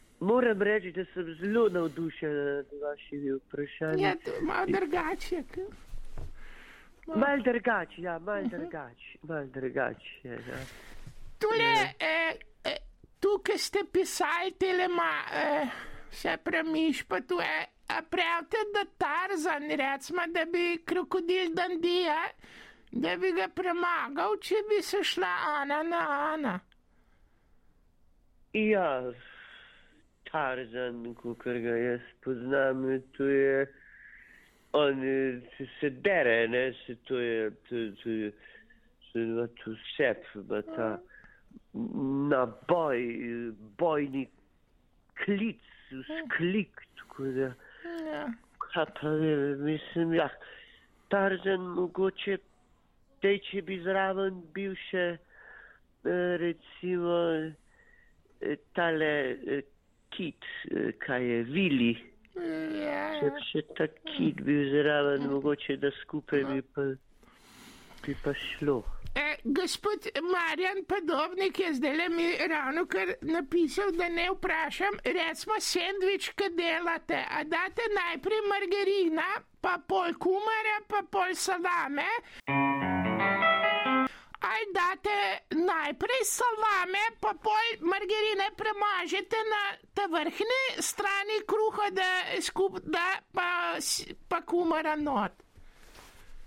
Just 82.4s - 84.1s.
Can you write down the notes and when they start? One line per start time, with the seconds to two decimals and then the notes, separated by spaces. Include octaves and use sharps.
82.48 C#3
82.82 F#2
83.05 A2
83.20 G3
83.42 E5
83.63 G#4
83.86 C4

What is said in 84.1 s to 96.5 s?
aj date najprej salame, pa pol margarine premažete na ta vrhni strani kruha, da skup, da pa, pa kumara not.